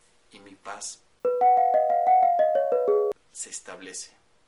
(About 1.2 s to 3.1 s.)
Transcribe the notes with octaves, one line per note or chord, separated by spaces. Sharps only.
B4
F#5
F5
D#5
F5
F#5
F5
D#5
C#5
B4
G#4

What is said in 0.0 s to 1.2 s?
y mi paz